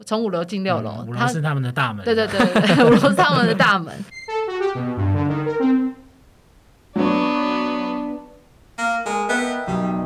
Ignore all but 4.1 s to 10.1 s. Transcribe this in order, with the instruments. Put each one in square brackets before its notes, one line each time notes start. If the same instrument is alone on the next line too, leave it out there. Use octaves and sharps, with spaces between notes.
[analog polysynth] C7
A4
F#4
G4
B2
G2
D3
D#3
A#4
C4
[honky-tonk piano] F#3 C#5 [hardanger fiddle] B3 D4
[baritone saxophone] A#3
[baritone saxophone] G#3 [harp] A#4 A5
[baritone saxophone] B3 [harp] D#5 E5 G5
[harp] B1 [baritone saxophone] G3